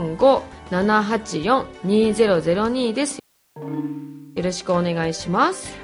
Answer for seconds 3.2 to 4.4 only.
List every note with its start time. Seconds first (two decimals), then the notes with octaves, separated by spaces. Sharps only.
3.56 D3
3.62 C#4
3.68 D#4
3.74 D4